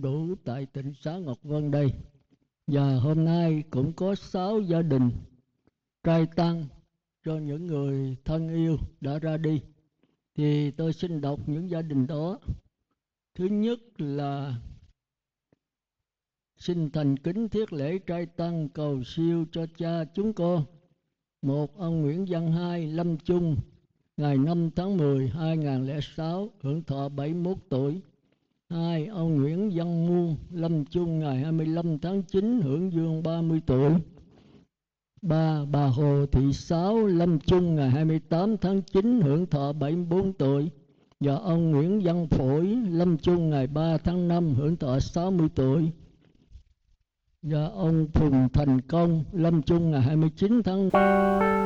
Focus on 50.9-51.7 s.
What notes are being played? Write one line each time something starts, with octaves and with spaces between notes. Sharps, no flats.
G3 F#4
A4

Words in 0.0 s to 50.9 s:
đủ tại tỉnh xá Ngọc Vân đây. Và hôm nay cũng có sáu gia đình trai tăng cho những người thân yêu đã ra đi. Thì tôi xin đọc những gia đình đó. Thứ nhất là xin thành kính thiết lễ trai tăng cầu siêu cho cha chúng con. Một ông Nguyễn Văn Hai, Lâm Trung ngày 5 tháng 10 2006 hưởng thọ 71 tuổi. Hai, ông Nguyễn Văn Muôn, Lâm chung ngày 25 tháng 9 hưởng dương 30 tuổi. Ba, bà Hồ Thị Sáu, Lâm chung ngày 28 tháng 9 hưởng thọ 74 tuổi. Và ông Nguyễn Văn Phổi, Lâm chung ngày 3 tháng 5 hưởng thọ 60 tuổi. Và ông Phùng Thành Công, Lâm chung ngày 29 tháng